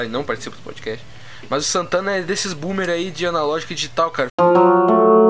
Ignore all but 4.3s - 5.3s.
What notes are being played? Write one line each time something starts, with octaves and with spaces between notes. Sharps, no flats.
F3
F#3
A3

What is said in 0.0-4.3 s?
e não participa do podcast. Mas o Santana é desses boomer aí de analógico e digital, cara.